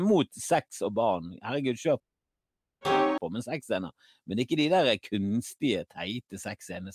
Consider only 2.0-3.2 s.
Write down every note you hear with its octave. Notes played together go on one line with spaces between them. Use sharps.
F#3 C4 C#4 D#4 G4 C#5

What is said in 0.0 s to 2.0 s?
mot sex og barn, herregud, kjør